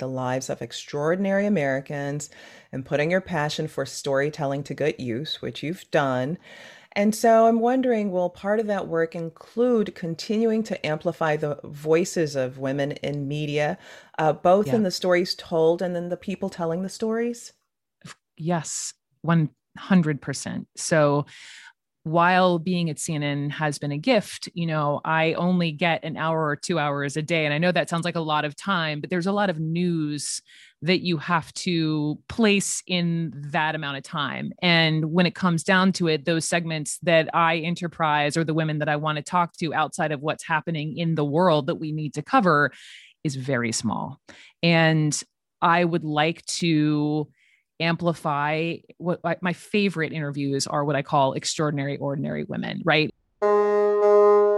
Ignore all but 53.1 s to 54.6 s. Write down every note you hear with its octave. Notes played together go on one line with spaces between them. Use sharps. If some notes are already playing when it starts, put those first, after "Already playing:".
G#3
G#3